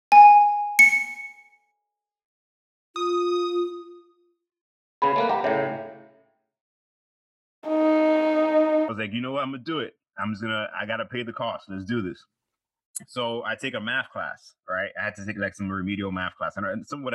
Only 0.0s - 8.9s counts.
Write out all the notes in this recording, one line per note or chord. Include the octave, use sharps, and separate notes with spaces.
G#5
C#7
F4 D#6
C#3 B3 G#4 B5
A3 A#3 B4
G4 E5 F#5 A#5
A2 C#3 C#5 E5 G5
D#4